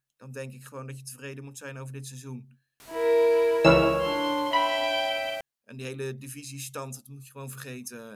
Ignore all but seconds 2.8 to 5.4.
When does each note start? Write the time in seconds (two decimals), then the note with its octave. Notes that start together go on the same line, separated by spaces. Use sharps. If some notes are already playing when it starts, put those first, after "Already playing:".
2.90 E4 A#4
3.64 C#2 E3 C#5 E6 F6 G#6
4.01 D4 C6
4.53 E5 G5 B5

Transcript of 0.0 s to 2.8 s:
dan denk ik gewoon dat je tevreden moet zijn over dit seizoeen.